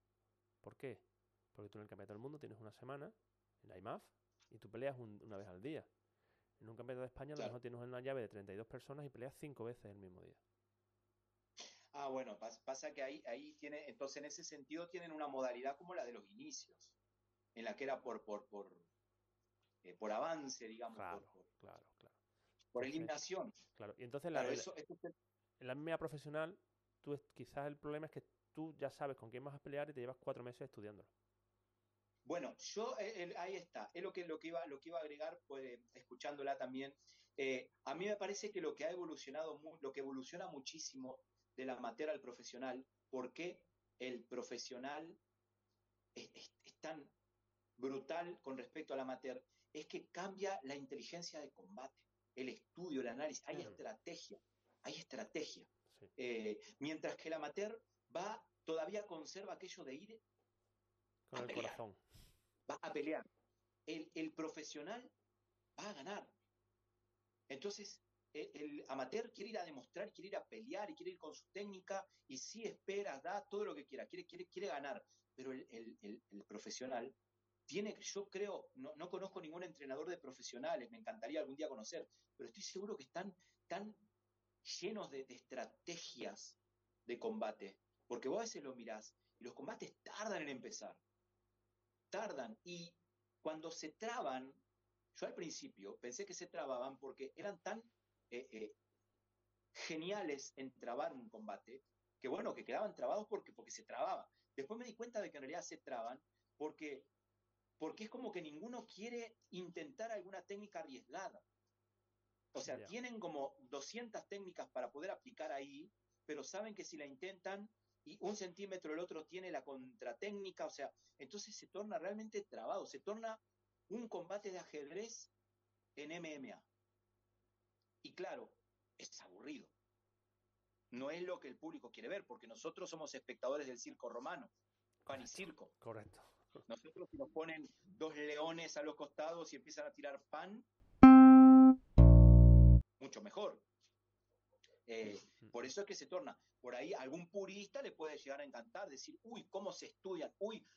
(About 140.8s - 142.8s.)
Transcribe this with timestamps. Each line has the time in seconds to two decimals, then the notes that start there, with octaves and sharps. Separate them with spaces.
141.03 C4
141.98 A#1